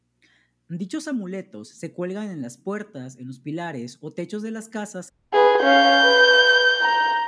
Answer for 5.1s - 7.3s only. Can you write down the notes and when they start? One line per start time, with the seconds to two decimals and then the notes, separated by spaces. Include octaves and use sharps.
5.33 G#4 B4
5.63 C#4 F5 G6
6.01 B4
6.82 A#5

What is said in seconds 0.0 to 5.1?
Dichos amuletos se cuelgan en las puertas, en los pilares o techos de las casas